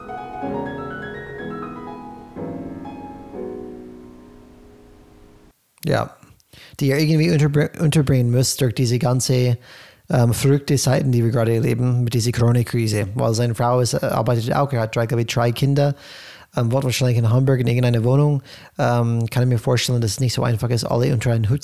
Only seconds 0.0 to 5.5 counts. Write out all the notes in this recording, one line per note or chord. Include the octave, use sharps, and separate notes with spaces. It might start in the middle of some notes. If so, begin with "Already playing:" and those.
Already playing: G#2 B3 D#6 E6 F#6
F#5
G#5
F#5
E1 E2 C#3 G#3 C#4 G#5
A#5
G#6
E6
F#6
G#6
A#6
A#6
G#2 E3 B3 G#6
E6
D#6
B5
G#5
G#1 F#2 E3
G#5
G#2 F#3 B3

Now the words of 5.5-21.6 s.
Ja, die er irgendwie unterbringen muss durch diese ganze ähm, verrückte Zeiten, die wir gerade erleben mit dieser Corona-Krise. Weil seine Frau ist, äh, arbeitet auch, er hat drei, glaube ich, drei Kinder, ähm, wohnt wahrscheinlich in Hamburg in irgendeiner Wohnung. Ähm, kann ich mir vorstellen, dass es nicht so einfach ist, alle unter einen Hut